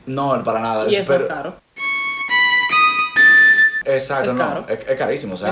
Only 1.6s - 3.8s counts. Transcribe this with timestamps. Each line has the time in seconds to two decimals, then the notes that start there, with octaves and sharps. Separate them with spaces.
1.79 C#6
2.30 B5
2.71 D#6
3.17 A6